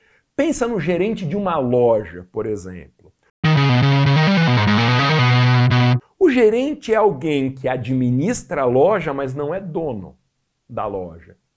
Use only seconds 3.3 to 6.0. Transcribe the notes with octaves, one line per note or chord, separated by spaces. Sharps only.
D#3
C#3
B2
C#3
C#3
D#3
G3
E3
B2
G#2
G#2
A#2
B2
C#3
D#3
B2
B2